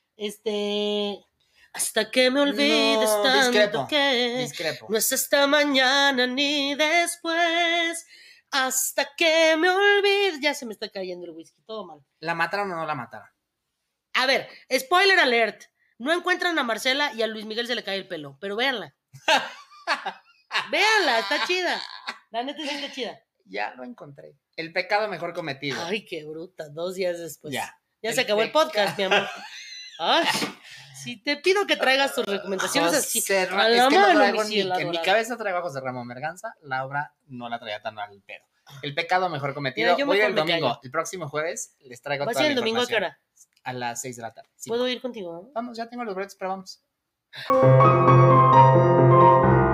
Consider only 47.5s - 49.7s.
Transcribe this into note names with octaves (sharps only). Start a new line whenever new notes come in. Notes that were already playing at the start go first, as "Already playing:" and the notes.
Already playing: C4 C#6
C3
C#6
F3 D#6
C3 C#6
C4 C6
C3 A#5
F3
C3
C6
F3 A#5
C2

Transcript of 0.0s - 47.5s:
Este. Hasta que me olvides No, tanto discrepo, que Discrepo. no es esta mañana ni después. Hasta que me olvides. Ya se me está cayendo el whisky, todo mal. ¿La mataron o no la mataron? A ver, spoiler alert. No encuentran a Marcela y a Luis Miguel se le cae el pelo, pero véanla. véanla, está chida. La neta sí está chida. Ya lo encontré. El pecado mejor cometido. Ay, qué bruta, dos días después. Ya. Ya El se acabó el podcast, mi amor. Ay, si te pido que traigas tus recomendaciones así. A es la que no mano, traigo mi ni- cielo en mi cabeza traigo a José Ramón Berganza, la obra no la traía tan al pedo. El pecado mejor cometido. Mira, Voy el domingo, callo. el próximo jueves les traigo ¿Vas a toda ir la el domingo a qué hora? A las 6 de la tarde. sí. ¿Puedo ir contigo? no? Vamos, ya tengo los boletos, pero vamos.